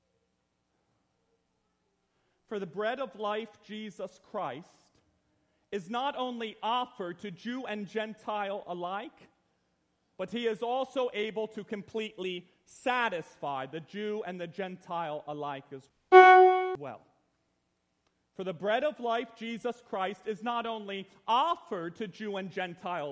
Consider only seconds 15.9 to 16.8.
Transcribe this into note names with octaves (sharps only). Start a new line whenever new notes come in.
F#4